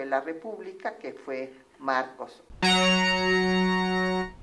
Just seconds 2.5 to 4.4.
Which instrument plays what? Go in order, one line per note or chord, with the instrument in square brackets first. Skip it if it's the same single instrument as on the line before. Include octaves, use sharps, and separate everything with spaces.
[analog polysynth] F#3 A#5 C#7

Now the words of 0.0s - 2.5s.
de la República, que fue Marcos